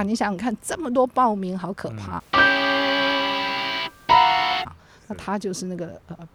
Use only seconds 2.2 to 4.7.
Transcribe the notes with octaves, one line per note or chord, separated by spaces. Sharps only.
C#4 E4 G4 D6 G6
F#4 A4 F5 F#5 A#5 B5